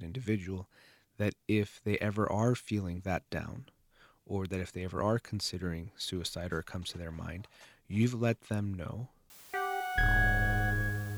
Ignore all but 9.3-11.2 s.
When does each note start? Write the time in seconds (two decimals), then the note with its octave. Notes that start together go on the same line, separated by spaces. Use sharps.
9.54 G4 F#5
9.98 D#1 G#2 G#6